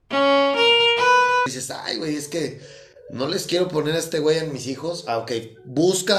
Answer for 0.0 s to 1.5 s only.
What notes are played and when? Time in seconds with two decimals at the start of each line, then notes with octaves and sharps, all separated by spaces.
0.10 C#4
0.57 A#4
0.97 B4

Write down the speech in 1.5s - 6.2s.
dices, ay, güey, es que no les quiero poner a este güey en mis hijos. Ah, ok. Busca